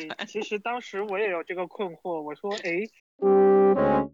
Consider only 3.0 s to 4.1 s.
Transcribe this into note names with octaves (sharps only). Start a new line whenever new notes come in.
G3 C4 D4 G4
D2 G#3 C4 C#4